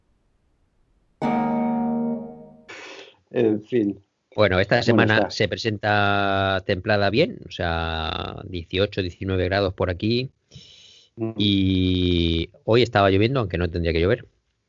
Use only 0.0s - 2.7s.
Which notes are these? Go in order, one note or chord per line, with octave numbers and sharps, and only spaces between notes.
D#2 C3 G#3 A#3 D#5 F#5